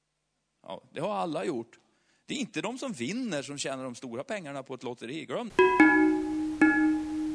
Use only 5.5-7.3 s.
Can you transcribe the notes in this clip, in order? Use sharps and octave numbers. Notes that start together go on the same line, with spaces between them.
F#4
D#4
D#4